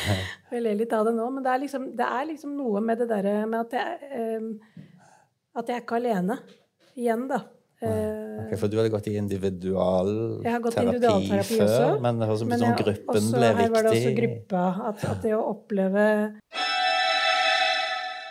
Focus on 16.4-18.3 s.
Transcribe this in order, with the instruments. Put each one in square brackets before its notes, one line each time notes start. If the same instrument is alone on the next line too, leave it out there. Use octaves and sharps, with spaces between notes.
[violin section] E5 F#5 G5 E6 A6 B6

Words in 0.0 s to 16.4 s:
Jeg ler litt av det nå, men det er liksom, det er liksom noe med det derre med at jeg, eh, at jeg er ikke alene. Igjen, da. Eh, Ok, for du hadde gått i individualterapi før, men det høres ut som sånn gruppen også, ble Her var det også gruppa. At, at det å oppleve